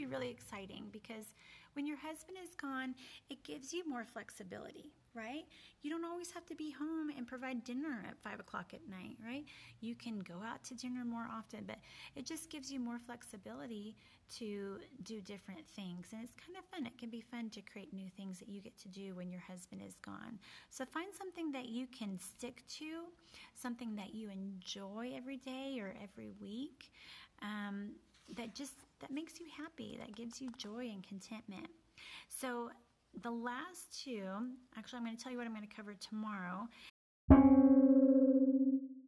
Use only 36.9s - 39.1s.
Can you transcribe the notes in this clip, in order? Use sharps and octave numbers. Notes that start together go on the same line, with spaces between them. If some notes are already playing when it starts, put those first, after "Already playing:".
C4 C#4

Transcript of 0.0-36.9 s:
be really exciting because when your husband is gone, it gives you more flexibility, right? You don't always have to be home and provide dinner at five o'clock at night, right? You can go out to dinner more often, but it just gives you more flexibility to do different things. And it's kind of fun. It can be fun to create new things that you get to do when your husband is gone. So find something that you can stick to, something that you enjoy every day or every week. Um, that just that makes you happy that gives you joy and contentment so the last two, actually, I'm going to tell you what I'm going to cover tomorrow,